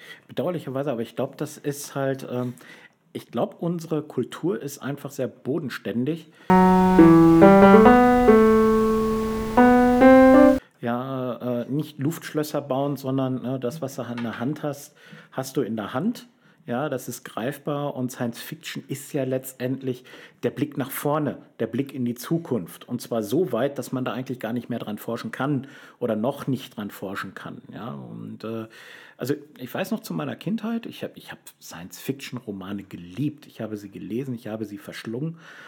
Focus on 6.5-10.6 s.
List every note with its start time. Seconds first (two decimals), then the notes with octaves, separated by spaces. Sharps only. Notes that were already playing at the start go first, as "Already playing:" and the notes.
Already playing: F#3
6.99 E3
7.42 G3
7.62 G3
7.73 A3
7.85 B3
8.28 A3
9.57 B3
10.01 C4
10.34 D4